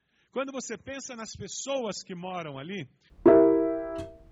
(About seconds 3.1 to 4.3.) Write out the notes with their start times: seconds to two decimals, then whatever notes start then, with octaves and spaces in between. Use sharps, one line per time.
3.26 E4 G4 A#4 E5